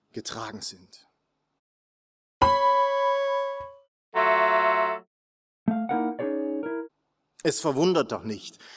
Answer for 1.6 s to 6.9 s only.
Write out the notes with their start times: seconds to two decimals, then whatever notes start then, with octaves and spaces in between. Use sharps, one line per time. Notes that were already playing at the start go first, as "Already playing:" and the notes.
2.42 C#5 B5
4.16 F#3 A3 F4 A4 E5
5.68 A3 F5
5.89 A#3 D#4 E4 A#4 F5 F#5
6.19 C#4 D#4 F#4 G#4 C#5 D5
6.63 E4 A#4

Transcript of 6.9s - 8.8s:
Es verwundert doch nicht,